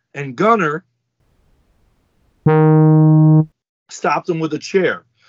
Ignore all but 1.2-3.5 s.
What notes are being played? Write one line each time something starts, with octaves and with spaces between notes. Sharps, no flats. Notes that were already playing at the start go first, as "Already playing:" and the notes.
D#3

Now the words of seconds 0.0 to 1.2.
and Gunner